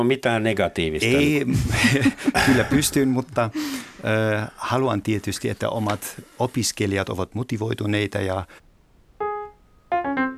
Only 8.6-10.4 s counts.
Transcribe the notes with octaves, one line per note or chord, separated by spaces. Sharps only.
G#4
F4
C#4
C4